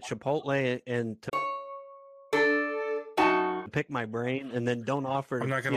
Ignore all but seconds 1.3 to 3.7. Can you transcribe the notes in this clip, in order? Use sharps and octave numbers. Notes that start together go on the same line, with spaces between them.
C#5
D4 A4
F#2 D#4 F#4 A5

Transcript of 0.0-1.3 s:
Chipotle and to